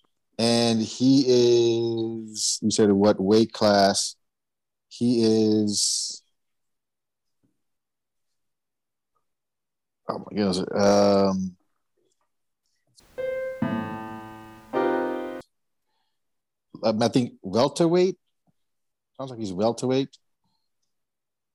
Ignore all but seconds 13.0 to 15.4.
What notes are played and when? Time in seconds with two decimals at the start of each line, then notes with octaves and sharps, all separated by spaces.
13.18 C5
13.62 A2
14.73 C4 D#4 F4 G4 A#4 B4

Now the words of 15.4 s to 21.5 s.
I think welterweight. Sounds like he's welterweight.